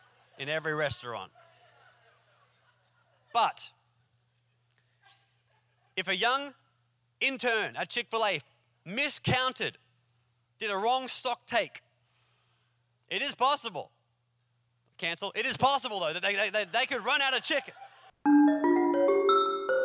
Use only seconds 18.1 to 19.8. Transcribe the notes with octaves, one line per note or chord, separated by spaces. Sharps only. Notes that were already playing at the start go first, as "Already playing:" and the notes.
D4
D#5
F4
F#5
C#5
G4
E6
E6
C5